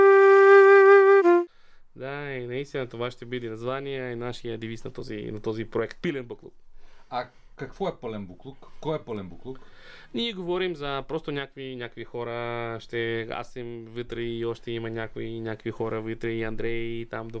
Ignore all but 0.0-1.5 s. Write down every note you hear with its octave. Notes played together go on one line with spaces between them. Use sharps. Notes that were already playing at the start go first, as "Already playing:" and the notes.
Already playing: G4
F4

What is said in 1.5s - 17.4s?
Да, и наистина това ще бъде название и нашия девиз на този, на този проект Пилен буклук. А какво е пълен буклук? Кой е пълен буклук? Ние говорим за просто някакви, някакви хора. Ще, аз съм вътре и още има някои, някакви хора вътре и Андрей там да